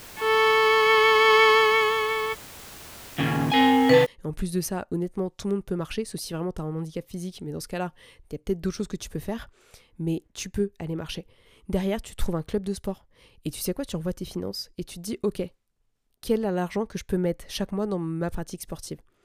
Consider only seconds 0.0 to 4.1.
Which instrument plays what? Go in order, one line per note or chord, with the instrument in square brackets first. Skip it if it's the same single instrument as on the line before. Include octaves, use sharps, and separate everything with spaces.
[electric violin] A4 C#6
[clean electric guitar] D#2 A#2 C#3 [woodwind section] C#4
[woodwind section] C4 [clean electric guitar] A#4 G#5
[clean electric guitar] C3 D#3 A5 [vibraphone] B4